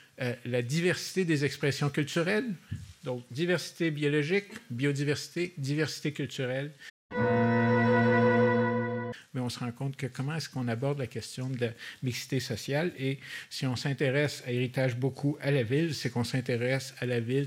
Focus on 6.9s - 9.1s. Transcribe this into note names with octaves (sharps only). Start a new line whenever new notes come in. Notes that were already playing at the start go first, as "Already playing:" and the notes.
A#2 B4